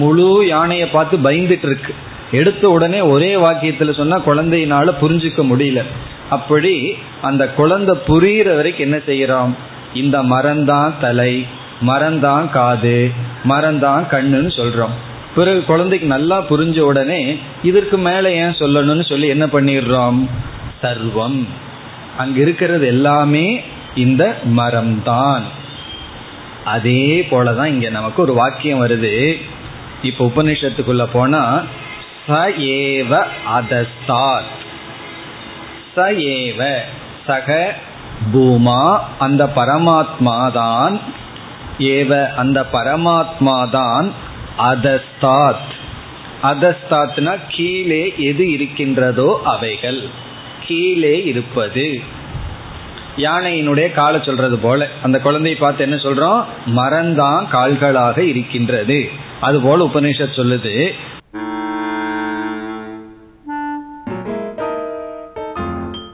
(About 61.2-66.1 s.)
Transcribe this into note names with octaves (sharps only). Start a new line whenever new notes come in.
A2 D#4
D4
A#2 F#3
G#3 A#3 E4
D#4 E4 A#4 A5 D#6
D#4 A4
D1 F2 F4 D#6
G7